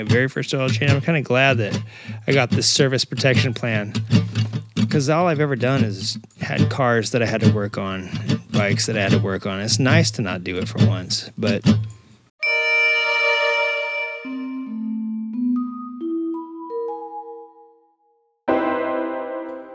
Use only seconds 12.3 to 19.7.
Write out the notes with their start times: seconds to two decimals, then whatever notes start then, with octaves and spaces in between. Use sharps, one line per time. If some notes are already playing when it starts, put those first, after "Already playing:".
12.43 A#4 D5 D#5 D7
14.25 C4
14.67 A3
15.33 B3
15.56 D#6
16.01 E4
16.34 B5
16.70 A#4
16.88 G#5
18.48 C4 D#4 E4 G4 B4 C5